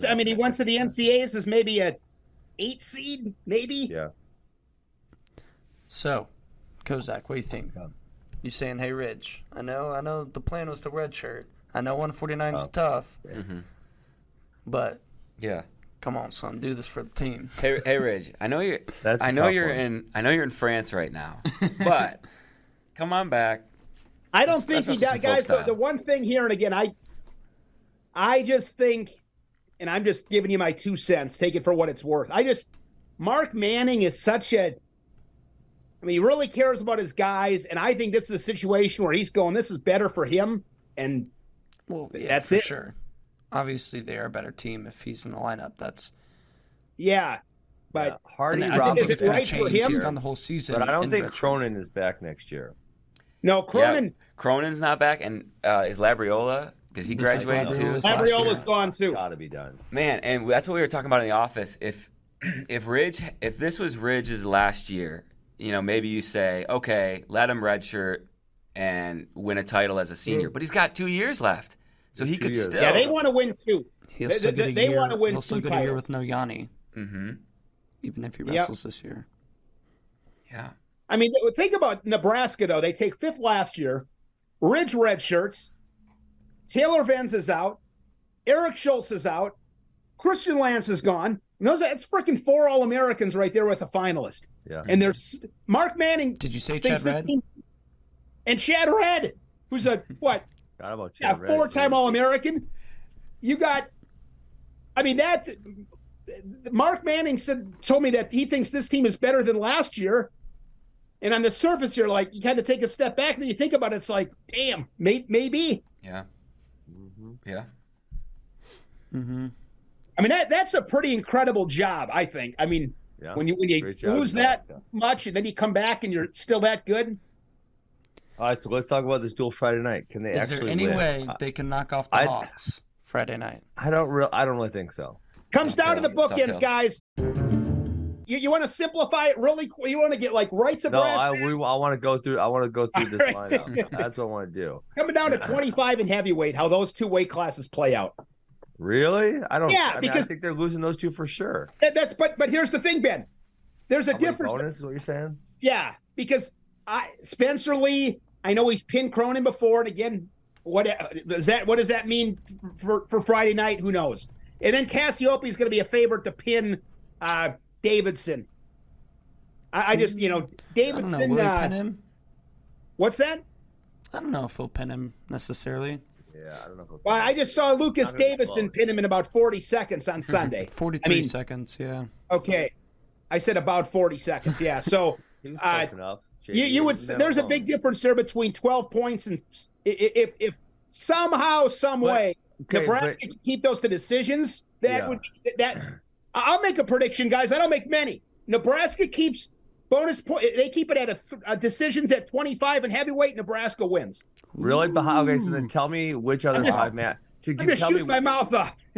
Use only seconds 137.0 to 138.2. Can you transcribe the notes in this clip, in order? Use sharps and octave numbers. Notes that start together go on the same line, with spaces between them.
E1 D#2 C3 D#3
D2 A#2 C#3
A#2 A3 D4
E2 G#2 D3
E2